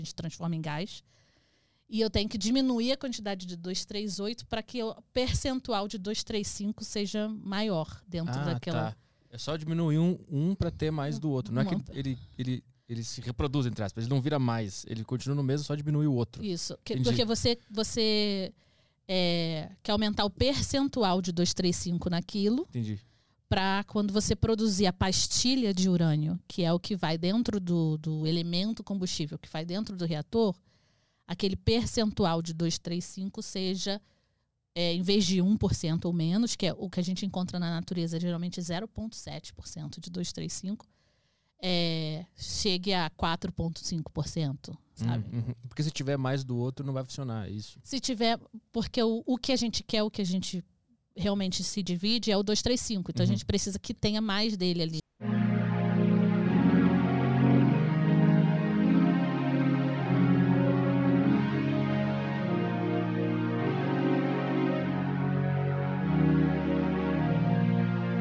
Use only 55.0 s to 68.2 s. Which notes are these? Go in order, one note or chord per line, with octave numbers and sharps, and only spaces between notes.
A#2 F3 G#3
F2 C3 F#3 A#3 C#4
F2 D#3 G#3 D#4
C#3 F3 C4 D#4
F2 C3 F#3 C#4
F#2 C#3 G#3 D#4
A#2 F3 A#3 D#4
C#3 F#3 C4 D#4
F#2 C#3 F#3
D#2 D#3 F#3 C#4
A#2 F3 A#3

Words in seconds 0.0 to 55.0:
gente transforma em gás. E eu tenho que diminuir a quantidade de 238 para que o percentual de 235 seja maior dentro Ah, daquela. tá. É só diminuir um, um pra ter mais do outro. Não é Uma- que ele, ele, ele se reproduz, entre aspas. Ele não vira mais. Ele continua no mesmo, só diminui o outro. Isso. Que- porque você, você é, quer aumentar o percentual de 235 naquilo Entendi. para quando você produzir a pastilha de urânio, que é o que vai dentro do, do elemento combustível, que vai dentro do reator, aquele percentual de 235 seja, é, em vez de 1% ou menos, que é o que a gente encontra na natureza, geralmente 0,7% de 235, é, chegue a 4,5%, sabe? Uhum, uhum. Porque se tiver mais do outro, não vai funcionar. É isso. Se tiver. Porque o, o que a gente quer, o que a gente realmente se divide é o 235. Então a gente precisa que tenha mais dele ali.